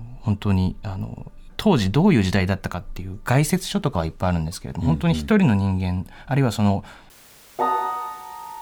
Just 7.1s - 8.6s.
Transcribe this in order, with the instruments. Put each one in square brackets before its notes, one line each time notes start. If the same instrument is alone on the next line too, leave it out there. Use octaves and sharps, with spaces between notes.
[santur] F#5 A5 A#5 D#6